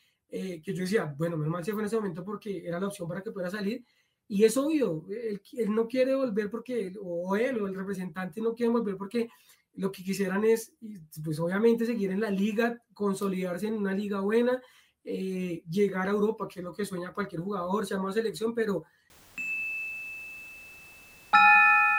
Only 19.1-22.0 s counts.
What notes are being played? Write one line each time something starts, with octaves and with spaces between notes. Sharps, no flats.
E7
G#5 E6 F6 A6 D#7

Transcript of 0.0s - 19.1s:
Eh, que yo decía, bueno, menos mal se fue en ese momento porque era la opción para que pudiera salir. Y es obvio, él, no quiere volver porque, o él o el representante no quiere volver porque lo que quisieran es, pues obviamente seguir en la liga, consolidarse en una liga buena, eh, llegar a Europa, que es lo que sueña cualquier jugador, se llama selección, pero